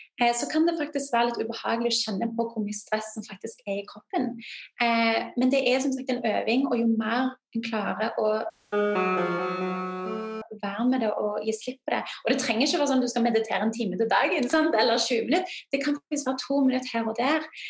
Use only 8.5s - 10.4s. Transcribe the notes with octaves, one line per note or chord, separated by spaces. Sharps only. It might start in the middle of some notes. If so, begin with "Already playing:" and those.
G#3
F#3
F3
F#3
F#3
A3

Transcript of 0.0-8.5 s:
eh, så kan det faktisk være litt ubehagelig å kjenne på hvor mye stress som faktisk er i kroppen. Eh, men det er som sagt en øving, og jo mer en klarer å